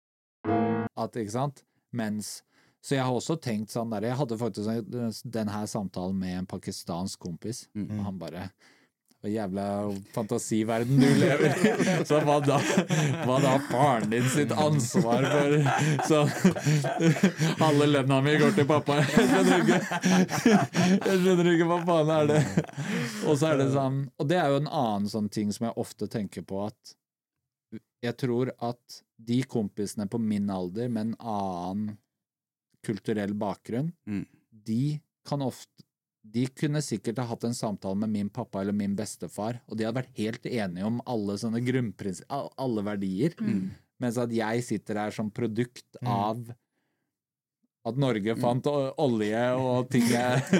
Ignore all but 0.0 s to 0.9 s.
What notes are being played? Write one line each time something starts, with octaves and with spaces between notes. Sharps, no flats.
A2 E3 A#3